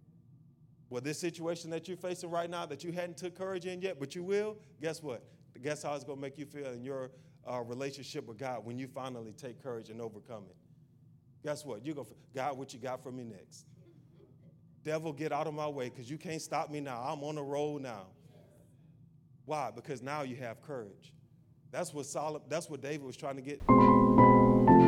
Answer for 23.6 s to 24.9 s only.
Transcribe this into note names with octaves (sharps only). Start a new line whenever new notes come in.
B2 G#3 C4 C6
B5
C6
B2 G#3 C4 B5
C3 F3 A3 A5